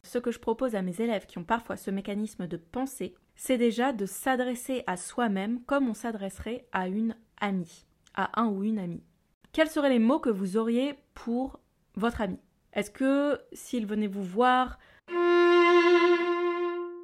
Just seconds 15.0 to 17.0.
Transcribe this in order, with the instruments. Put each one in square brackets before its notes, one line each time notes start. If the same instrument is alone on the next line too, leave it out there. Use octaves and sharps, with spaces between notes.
[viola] F4
F4